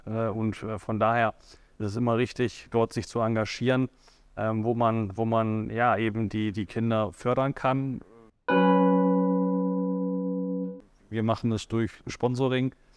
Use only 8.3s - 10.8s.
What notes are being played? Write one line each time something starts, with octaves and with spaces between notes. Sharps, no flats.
F#3 C#4 B4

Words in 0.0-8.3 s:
Äh, und äh, von daher ist es immer richtig, dort sich zu engagieren, ähm, wo man, wo man ja eben die, die Kinder fördern kann.